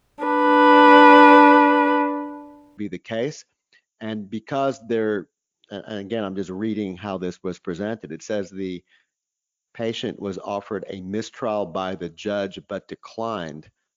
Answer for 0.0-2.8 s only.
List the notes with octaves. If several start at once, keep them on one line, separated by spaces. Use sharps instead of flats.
D4 B4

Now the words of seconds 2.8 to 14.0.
be the case. And because they're, and again, I'm just reading how this was presented, it says the patient was offered a mistrial by the judge but declined